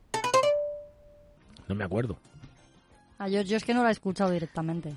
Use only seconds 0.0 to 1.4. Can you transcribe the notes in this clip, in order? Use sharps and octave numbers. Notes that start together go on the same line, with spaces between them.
A4
B4
C5
D5